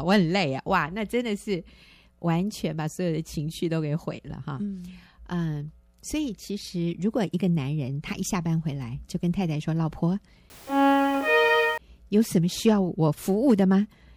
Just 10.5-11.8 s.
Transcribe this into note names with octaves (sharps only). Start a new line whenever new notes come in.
C#4
A#4 D#5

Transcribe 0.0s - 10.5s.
我很累啊，哇，那真的是完全把所有的情绪都给毁了哈。嗯，嗯，所以其实如果一个男人他一下班回来就跟太太说：“老婆，